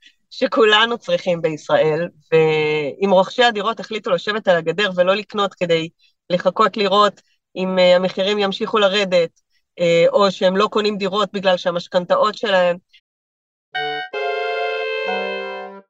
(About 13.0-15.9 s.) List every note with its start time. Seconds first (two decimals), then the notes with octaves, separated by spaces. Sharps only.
13.75 D3 F#5 G6 A#6
14.14 G#4 A4 C5 C#5 F5
15.07 G3 A#4 F#5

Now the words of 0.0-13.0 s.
שכולנו צריכים בישראל, ואם רוכשי הדירות החליטו לשבת על הגדר ולא לקנות כדי לחכות לראות אם אה, המחירים ימשיכו לרדת, אה, או שהם לא קונים דירות בגלל שהמשכנתאות שלהם